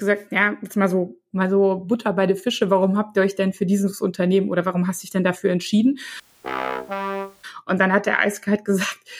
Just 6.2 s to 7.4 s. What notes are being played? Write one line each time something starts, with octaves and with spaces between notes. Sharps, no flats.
C2
G3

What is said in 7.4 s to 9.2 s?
Und dann hat der eiskalt gesagt,